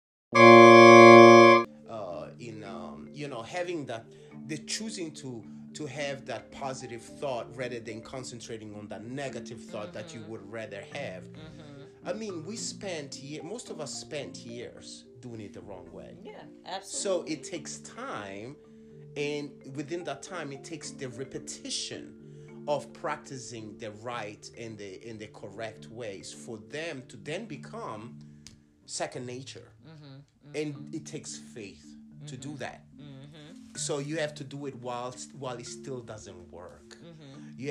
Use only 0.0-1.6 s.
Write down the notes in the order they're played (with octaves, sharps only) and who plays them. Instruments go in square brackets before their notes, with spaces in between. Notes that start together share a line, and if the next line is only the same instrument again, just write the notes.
[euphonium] A#2 [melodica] C#5 C6 D6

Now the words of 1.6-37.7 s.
uh, in um, you know having that the choosing to to have that positive thought rather than concentrating on that negative thought mm-hmm. that you mm-hmm. would rather have. Mm-hmm. I mean, we spent year, most of us spent years doing it the wrong way. Yeah, absolutely. So it takes time, and within that time, it takes the repetition of practicing the right and the in the correct ways for them to then become second nature. Mm-hmm. And it takes faith to do that. So you have to do it while while it still doesn't work. Mm-hmm. You